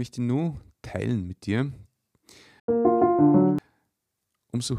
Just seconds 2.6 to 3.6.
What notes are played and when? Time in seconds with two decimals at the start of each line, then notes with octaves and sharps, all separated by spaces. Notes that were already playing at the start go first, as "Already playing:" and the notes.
2.68 A#3
2.85 F4
3.01 F4
3.18 D3
3.34 F#3